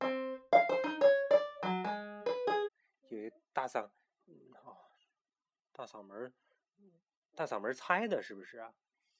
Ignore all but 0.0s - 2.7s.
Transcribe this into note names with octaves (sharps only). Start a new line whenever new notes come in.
C4
F5
C5
D#4
C#5
D5
F#3
G#3
B4
G#4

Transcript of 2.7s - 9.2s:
有一大嗓，哦，大嗓门大嗓门猜的，是不是啊？